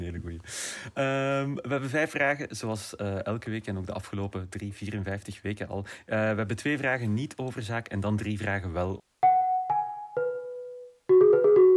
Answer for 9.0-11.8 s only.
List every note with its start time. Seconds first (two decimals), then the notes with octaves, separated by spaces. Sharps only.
9.23 F#5
9.70 G#5
10.17 B4
11.09 F#4
11.21 G#4
11.33 B4
11.44 G#4
11.56 F#4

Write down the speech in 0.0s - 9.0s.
hele goeie. Um, we hebben vijf vragen, zoals uh, elke week en ook de afgelopen drie, 54 weken al. Uh, we hebben twee vragen niet over zaak en dan drie vragen wel